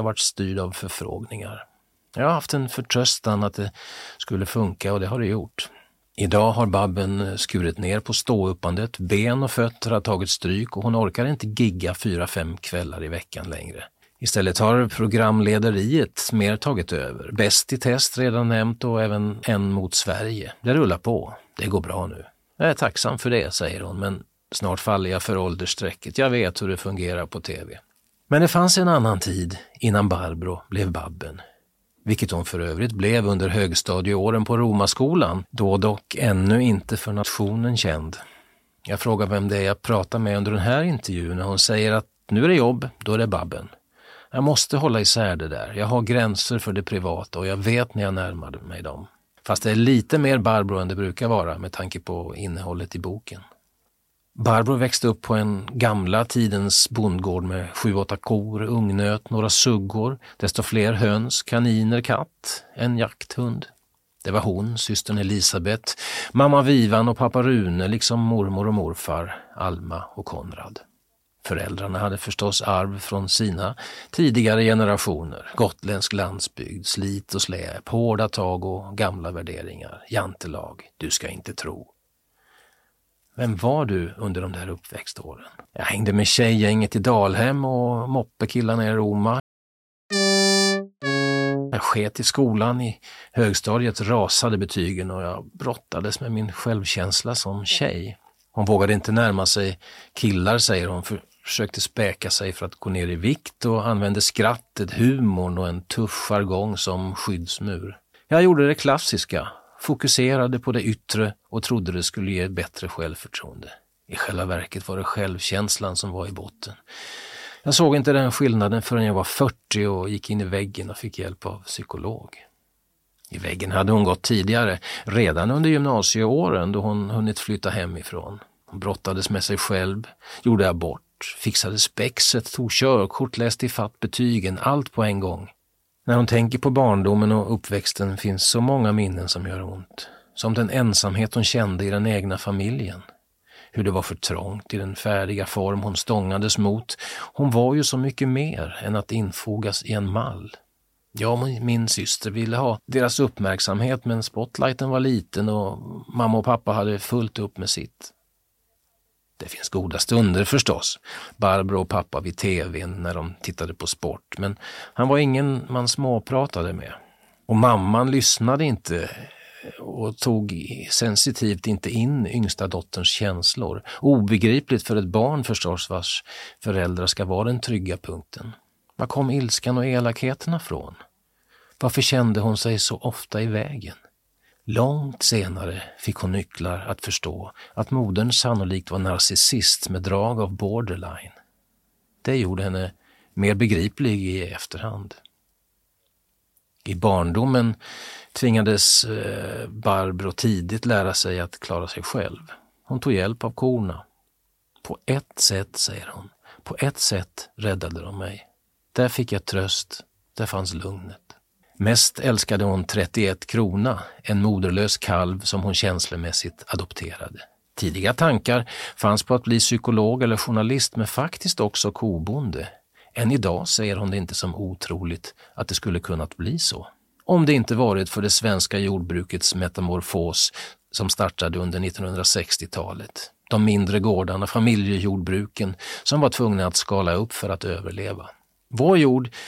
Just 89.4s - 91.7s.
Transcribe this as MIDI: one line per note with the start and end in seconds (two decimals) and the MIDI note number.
90.12 90.81 55
90.12 90.76 74
91.03 91.69 49
91.03 91.53 73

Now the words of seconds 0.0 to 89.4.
varit styrd av förfrågningar. Jag har haft en förtröstan att det skulle funka och det har det gjort. Idag har Babben skurit ner på ståuppandet, ben och fötter har tagit stryk och hon orkar inte gigga fyra, fem kvällar i veckan längre. Istället har programlederiet mer tagit över. Bäst i test redan nämnt och även En mot Sverige. Det rullar på. Det går bra nu. Jag är tacksam för det, säger hon, men snart faller jag för åldersstrecket. Jag vet hur det fungerar på tv. Men det fanns en annan tid innan Barbro blev Babben. Vilket hon för övrigt blev under högstadieåren på Romaskolan, då dock ännu inte för nationen känd. Jag frågar vem det är jag pratar med under den här intervjun och hon säger att nu är det jobb, då är det Babben. Jag måste hålla isär det där. Jag har gränser för det privata och jag vet när jag närmar mig dem. Fast det är lite mer Barbro än det brukar vara med tanke på innehållet i boken. Barbro växte upp på en gamla tidens bondgård med sju, åtta kor, ungnöt, några suggor, desto fler höns, kaniner, katt, en jakthund. Det var hon, systern Elisabet, mamma Vivan och pappa Rune liksom mormor och morfar, Alma och Konrad. Föräldrarna hade förstås arv från sina tidigare generationer. Gotländsk landsbygd, slit och släp, hårda tag och gamla värderingar. Jantelag, du ska inte tro. Vem var du under de där uppväxtåren? Jag hängde med tjejgänget i Dalhem och moppekillarna i Roma.